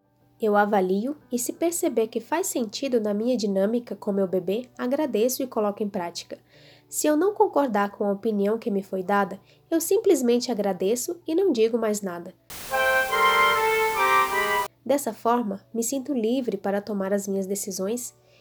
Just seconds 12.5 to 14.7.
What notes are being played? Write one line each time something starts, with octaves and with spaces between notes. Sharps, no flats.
A3 C5 G5
G3 A4 A#4 C6
A4
C4 G4 C5 A#5 D6
G#3 G4 B5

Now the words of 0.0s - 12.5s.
Eu avalio e, se perceber que faz sentido na minha dinâmica com meu bebê, agradeço e coloco em prática. Se eu não concordar com a opinião que me foi dada, eu simplesmente agradeço e não digo mais nada.